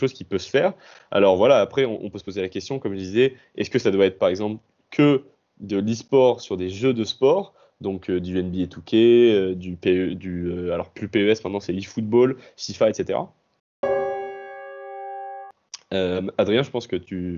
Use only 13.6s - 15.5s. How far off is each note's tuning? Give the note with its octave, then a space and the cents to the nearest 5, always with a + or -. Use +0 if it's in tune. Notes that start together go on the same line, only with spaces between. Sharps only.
G4 +5 C#5 -15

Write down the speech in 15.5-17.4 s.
Euh, Adrien, je pense que tu.